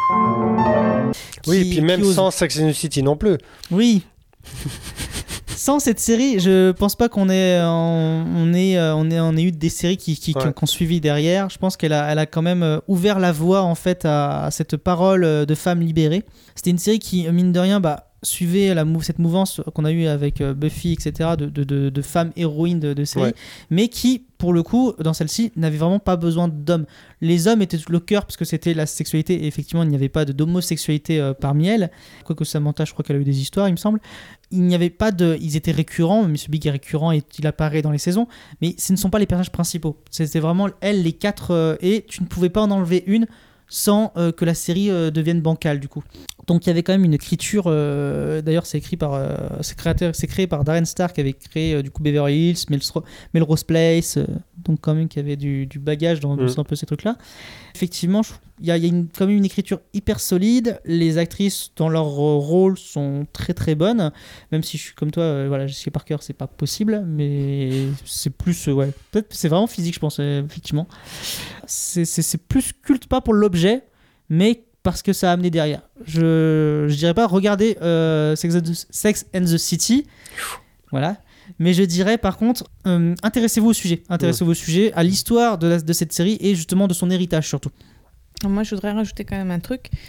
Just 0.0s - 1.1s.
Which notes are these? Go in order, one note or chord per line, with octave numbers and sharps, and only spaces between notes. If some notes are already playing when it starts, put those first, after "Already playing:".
Already playing: C6
F#3 A3
A#2
F#3 A3
A#2 A5
D#5
F#3 A3 D5
C5
C3